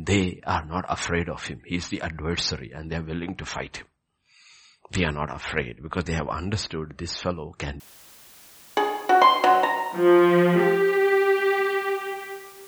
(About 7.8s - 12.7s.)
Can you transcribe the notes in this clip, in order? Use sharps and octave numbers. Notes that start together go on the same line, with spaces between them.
G#4
F#4
C6
F#3
A#5
F3
G4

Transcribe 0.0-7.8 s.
they are not afraid of him. He is the adversary and they are willing to fight him. They are not afraid because they have understood this fellow can